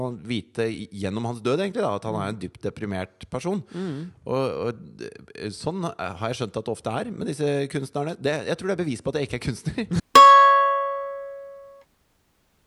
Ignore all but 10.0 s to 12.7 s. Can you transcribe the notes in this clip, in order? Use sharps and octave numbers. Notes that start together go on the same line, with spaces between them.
C#5 E5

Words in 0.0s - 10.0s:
man vite gjennom hans død egentlig da, at han er en dypt deprimert person. Mm. Og, og sånn har jeg skjønt at det ofte er med disse kunstnerne. Det, jeg tror det er bevis på at jeg ikke er kunstner.